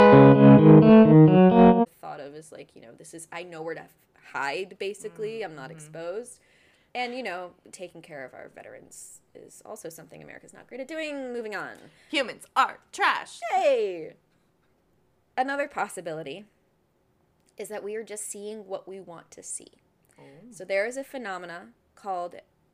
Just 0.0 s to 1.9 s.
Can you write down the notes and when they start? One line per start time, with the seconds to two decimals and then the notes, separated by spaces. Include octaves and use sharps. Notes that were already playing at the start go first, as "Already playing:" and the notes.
Already playing: G#3 B4
0.13 C#3
0.35 G#3
0.59 D#3
0.82 A3
1.05 D#3
1.28 F#3
1.51 A#3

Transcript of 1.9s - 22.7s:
thought of as like, you know, this is I know where to hide basically. I'm not mm-hmm. exposed. And you know, taking care of our veterans is also something America's not great at doing. Moving on. Humans are trash. Hey! Another possibility is that we are just seeing what we want to see. Oh. So there is a phenomena called